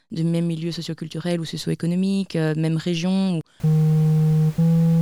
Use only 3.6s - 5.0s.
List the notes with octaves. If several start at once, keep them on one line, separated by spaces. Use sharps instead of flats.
D#3
E3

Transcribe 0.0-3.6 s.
du même milieu socio-culturel ou socio-économique, euh, même région. ou-